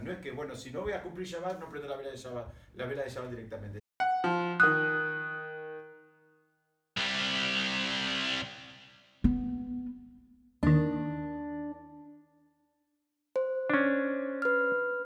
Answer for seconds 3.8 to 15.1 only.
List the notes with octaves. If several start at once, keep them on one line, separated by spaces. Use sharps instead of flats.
F#5
F3
D#3 D#6 F#6
C2 G3
B3
D#2 D#3 D4
C5
C#4 D4
B4 F6